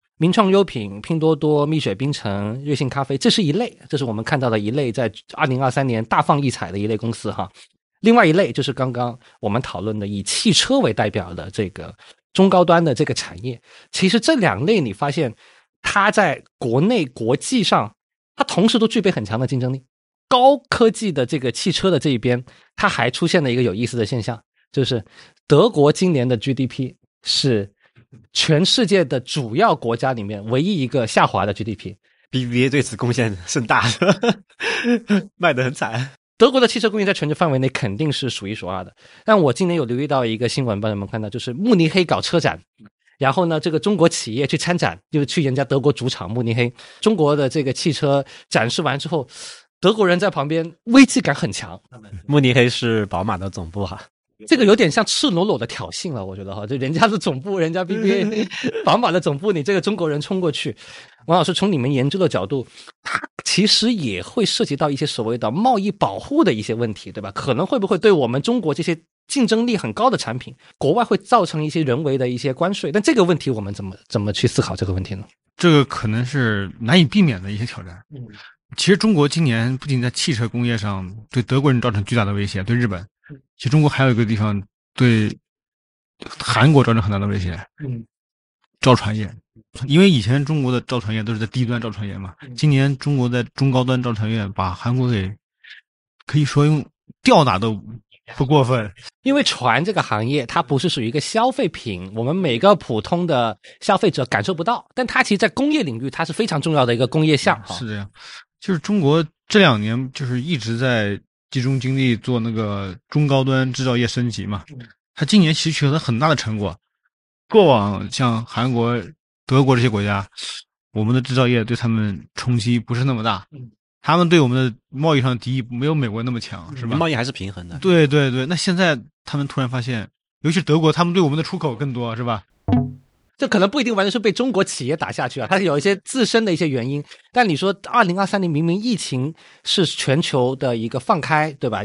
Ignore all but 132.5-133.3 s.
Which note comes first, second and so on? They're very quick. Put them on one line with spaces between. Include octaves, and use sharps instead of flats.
G2 B3 C#3